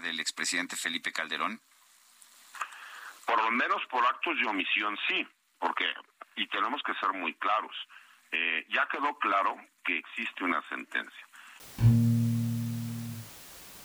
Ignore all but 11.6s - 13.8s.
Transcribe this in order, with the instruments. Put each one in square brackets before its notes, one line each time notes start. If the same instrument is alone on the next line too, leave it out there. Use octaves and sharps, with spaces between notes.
[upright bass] A#2 D#3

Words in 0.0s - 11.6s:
del expresidente Felipe Calderón? Por lo menos por actos de omisión sí, porque y tenemos que ser muy claros. Eh, ya quedó claro que existe una sentencia.